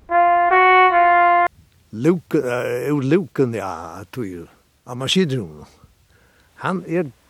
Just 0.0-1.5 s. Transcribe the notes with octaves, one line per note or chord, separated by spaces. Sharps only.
F4
F#4
F4